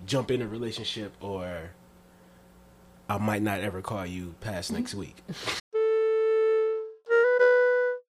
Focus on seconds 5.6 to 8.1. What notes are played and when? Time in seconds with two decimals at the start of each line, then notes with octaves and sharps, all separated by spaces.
5.74 A4
7.09 A#4
7.24 B4
7.39 B4